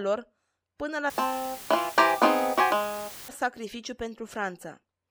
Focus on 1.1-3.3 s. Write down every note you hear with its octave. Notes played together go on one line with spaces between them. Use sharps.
C4 A5
E3 E4 F4
E3 G4 C5 G#5 A#5
B3 C4 D#4 F4 G#4
F#4 G4 C5 G#5
G#3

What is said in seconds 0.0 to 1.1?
lor, până la